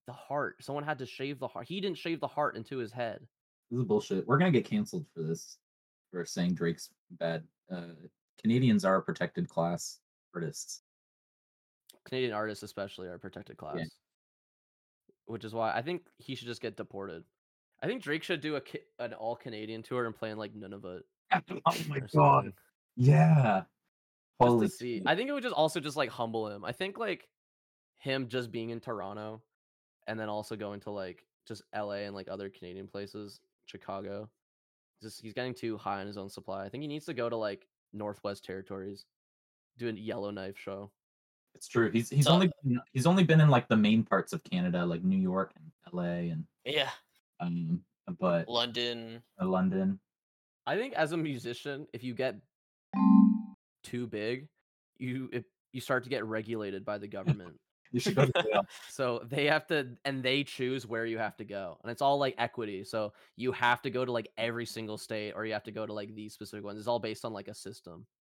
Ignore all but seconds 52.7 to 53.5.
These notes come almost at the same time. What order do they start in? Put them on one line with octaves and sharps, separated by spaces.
G3 C4 A3